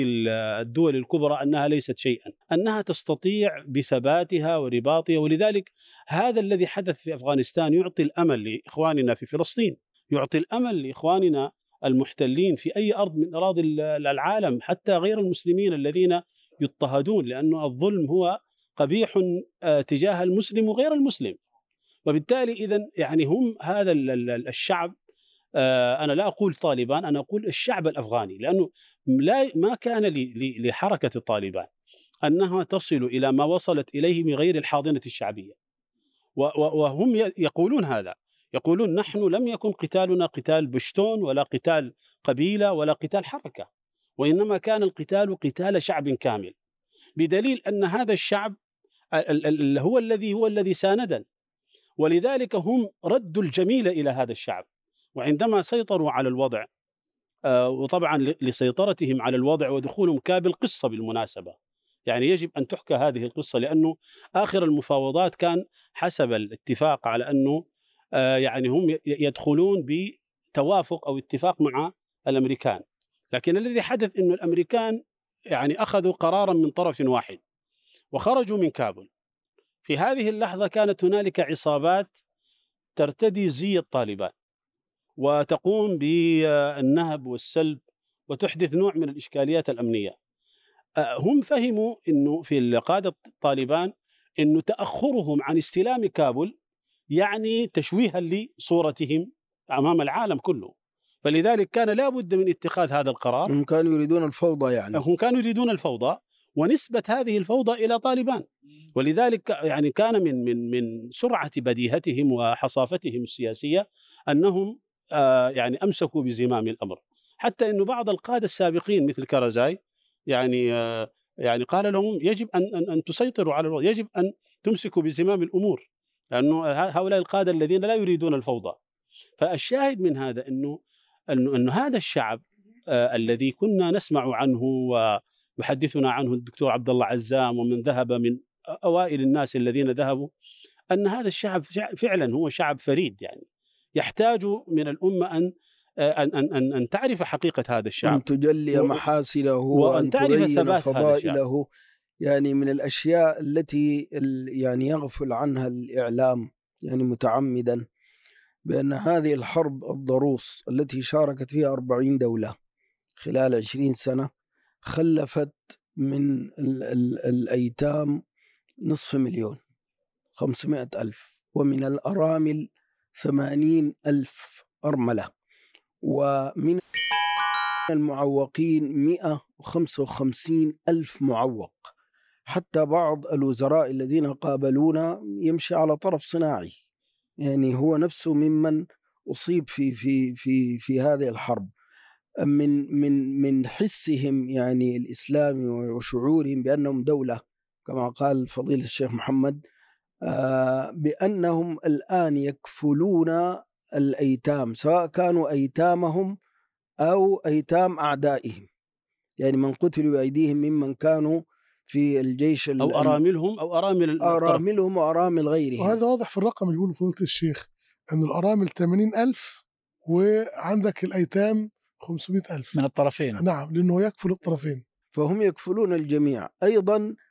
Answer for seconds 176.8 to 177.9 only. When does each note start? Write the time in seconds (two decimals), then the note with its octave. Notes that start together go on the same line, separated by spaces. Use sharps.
176.94 A#6 C#7 D7 F#7 G7
177.11 G#5 B5 G#6 D7 E7 G7
177.37 C6 D6 F#6 A#6
177.54 F6